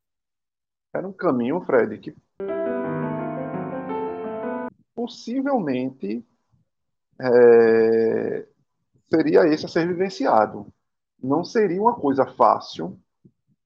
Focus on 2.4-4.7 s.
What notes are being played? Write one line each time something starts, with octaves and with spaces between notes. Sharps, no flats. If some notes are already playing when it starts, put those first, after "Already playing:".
Already playing: G3
E4
B3
D#3
A3
F4
C4
F#3
C4
A4
F4
A3
B3